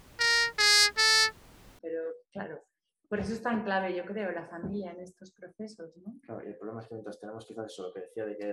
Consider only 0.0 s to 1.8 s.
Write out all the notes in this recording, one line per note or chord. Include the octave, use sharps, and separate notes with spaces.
A#4
G#4
A4